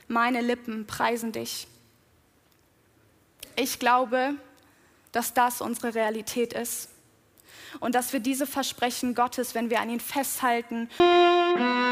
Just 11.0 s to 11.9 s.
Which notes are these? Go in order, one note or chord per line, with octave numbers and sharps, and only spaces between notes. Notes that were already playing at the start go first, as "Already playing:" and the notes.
Already playing: F4
B3